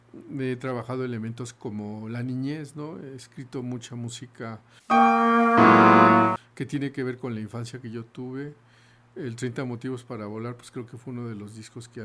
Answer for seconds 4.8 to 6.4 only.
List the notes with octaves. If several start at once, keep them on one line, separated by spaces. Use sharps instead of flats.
A#3 G5 C#6 D#6
A2 F#3 G#3 B3 F4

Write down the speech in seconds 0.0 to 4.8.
he trabajado elementos como la niñez, ¿no? He escrito mucha música